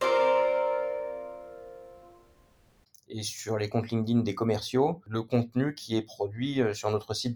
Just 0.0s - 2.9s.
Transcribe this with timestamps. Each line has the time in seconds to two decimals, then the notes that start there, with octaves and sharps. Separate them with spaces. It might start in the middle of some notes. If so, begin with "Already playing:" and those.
0.01 C4 F4 A#4 C5 D5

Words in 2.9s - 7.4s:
et sur les comptes LinkedIn des commerciaux le contenu qui est produit sur notre site